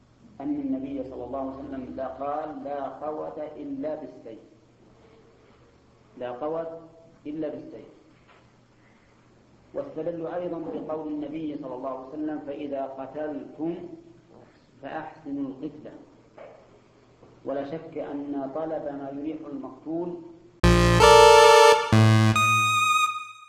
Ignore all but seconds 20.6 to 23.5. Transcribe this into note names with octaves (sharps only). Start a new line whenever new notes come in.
A#1 F3
A4 A#4 D5
A2
D#6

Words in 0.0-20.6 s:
أن النبي صلى الله عليه وسلم لا قال لا قوت إلا بالسيف. لا قوت إلا بالسيف. واستدلوا أيضا بقول النبي صلى الله عليه وسلم فإذا قتلتم فأحسنوا القتلة. ولا شك أن طلب ما يريح المقتول